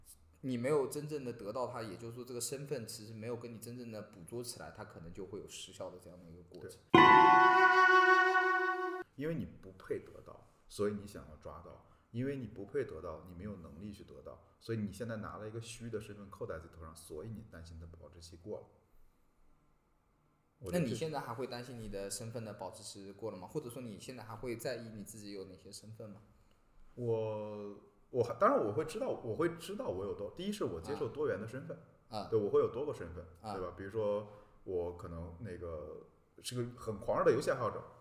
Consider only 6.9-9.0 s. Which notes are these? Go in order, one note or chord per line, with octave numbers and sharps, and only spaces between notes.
F4 F#4 F#5 A5 B5